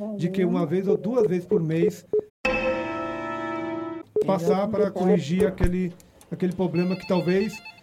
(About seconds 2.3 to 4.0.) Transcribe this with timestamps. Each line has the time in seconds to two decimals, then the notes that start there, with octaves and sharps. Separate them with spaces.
2.45 D2 A#2 C4 E4